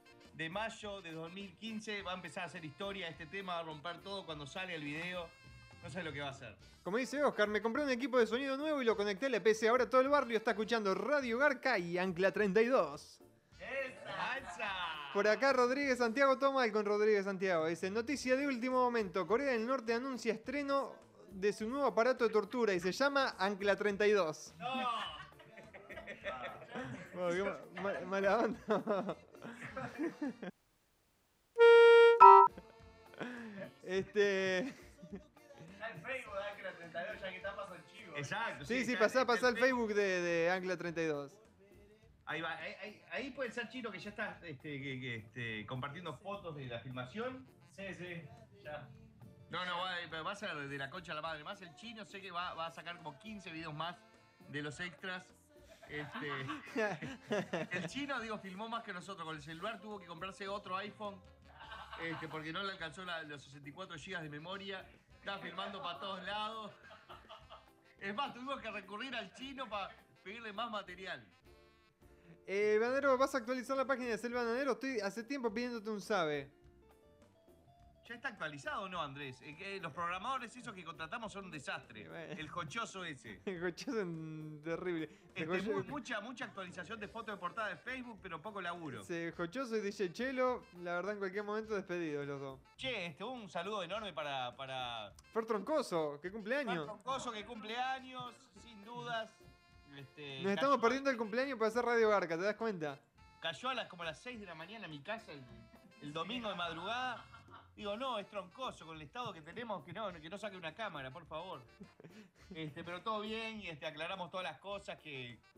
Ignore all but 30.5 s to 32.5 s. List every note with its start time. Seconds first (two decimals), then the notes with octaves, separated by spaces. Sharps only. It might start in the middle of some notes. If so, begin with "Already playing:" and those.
31.59 A#4
32.20 G4 A#5 B5 E6